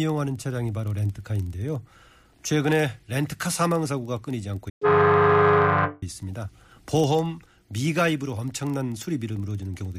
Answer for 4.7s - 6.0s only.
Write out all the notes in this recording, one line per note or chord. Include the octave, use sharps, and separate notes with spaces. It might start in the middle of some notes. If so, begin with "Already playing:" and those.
G2 D3 F3 G#4